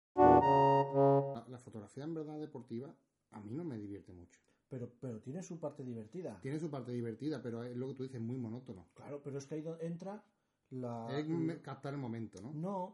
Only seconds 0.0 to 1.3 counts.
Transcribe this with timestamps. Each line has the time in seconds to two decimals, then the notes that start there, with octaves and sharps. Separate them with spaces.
0.18 E2 A#2 D4 F#4
0.41 C#3 A#5
0.92 C#3